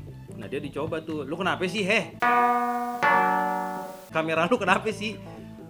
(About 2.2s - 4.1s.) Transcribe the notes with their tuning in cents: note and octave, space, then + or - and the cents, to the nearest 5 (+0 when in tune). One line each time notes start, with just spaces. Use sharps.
B3 -40 F#4 +0
F#3 +5 A#3 +0 D4 -25